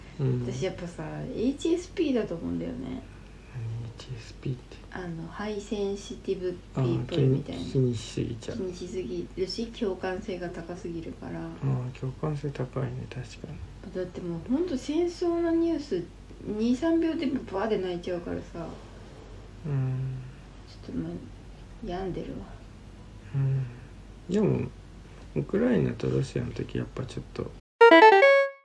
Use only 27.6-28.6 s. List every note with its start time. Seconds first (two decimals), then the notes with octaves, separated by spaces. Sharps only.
27.81 A#4
27.91 E4
28.02 A4
28.12 G4
28.22 C#5